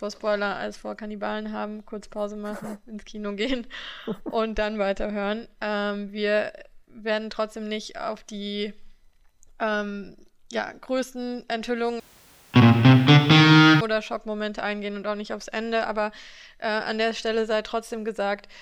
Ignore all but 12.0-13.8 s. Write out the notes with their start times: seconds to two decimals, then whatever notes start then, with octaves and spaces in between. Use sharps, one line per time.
12.56 B2
12.62 A#2
12.85 C3
13.08 D3
13.31 D#3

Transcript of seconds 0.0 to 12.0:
vor Spoiler als vor Kannibalen haben, kurz Pause machen, ins Kino gehen und dann weiterhören. Ähm, wir werden trotzdem nicht auf die ähm, ja, größten Enthüllungen